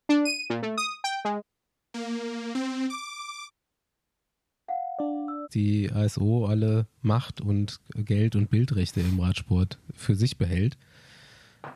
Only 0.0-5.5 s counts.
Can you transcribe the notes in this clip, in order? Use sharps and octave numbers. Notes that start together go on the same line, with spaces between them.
D4
D#7
A#2
A3
D#6
G5
G#3
A#3
C4
D6
F5 F#5
D4 D5
E6